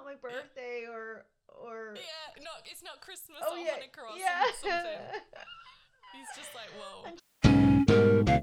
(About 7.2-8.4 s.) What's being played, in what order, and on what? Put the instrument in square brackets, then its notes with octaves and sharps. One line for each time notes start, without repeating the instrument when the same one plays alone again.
[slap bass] B1 G#2 C#3 [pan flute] C#4
[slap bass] G#2 B2 G3 [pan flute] A#4
[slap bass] C#2 B2 E3 [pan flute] F5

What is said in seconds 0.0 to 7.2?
my birthday, or or Yeah, no, it's not Christmas oh or yeah, yeah." something. He's just like, whoa. and